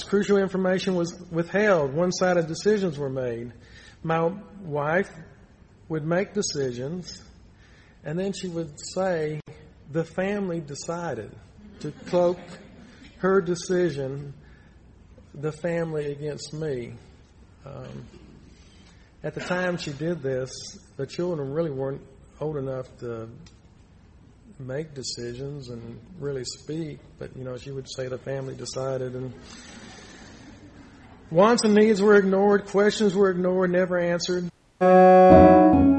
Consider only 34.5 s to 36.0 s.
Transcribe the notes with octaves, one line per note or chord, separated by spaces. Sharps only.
F#3
D#4 E4
C#4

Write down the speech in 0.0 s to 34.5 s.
Crucial information was withheld. One-sided decisions were made. My wife would make decisions, and then she would say, "The family decided." To cloak her decision, the family against me. Um, at the time she did this, the children really weren't old enough to make decisions and really speak, but you know, she would say the family decided and wants and needs were ignored, questions were ignored, never answered.